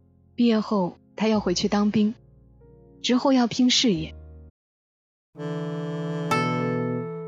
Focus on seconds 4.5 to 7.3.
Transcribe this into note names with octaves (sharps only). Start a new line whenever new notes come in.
D3 E3
B2 A4